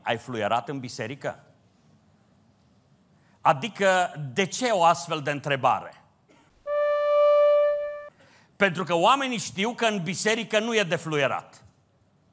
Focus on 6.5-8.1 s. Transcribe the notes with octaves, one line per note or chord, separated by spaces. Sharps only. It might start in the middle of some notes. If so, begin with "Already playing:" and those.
D5